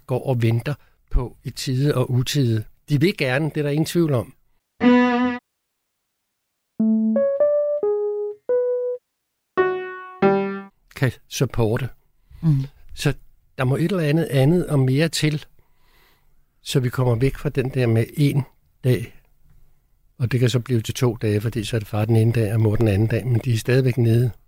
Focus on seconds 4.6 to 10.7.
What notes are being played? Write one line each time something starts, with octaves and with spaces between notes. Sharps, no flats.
B3
A3
C#5
D5
G#4
B4
F#4
G3